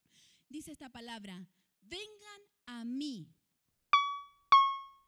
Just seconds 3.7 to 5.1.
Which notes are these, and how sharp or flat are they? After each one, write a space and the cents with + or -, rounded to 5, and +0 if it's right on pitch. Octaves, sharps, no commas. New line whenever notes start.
C#6 +40
C#6 -25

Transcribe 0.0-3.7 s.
Dice esta palabra, vengan a mí,